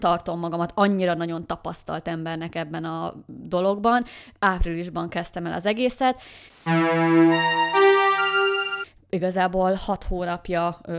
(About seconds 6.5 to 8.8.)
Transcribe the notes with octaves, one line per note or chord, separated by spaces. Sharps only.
E3
A#5
G4
F6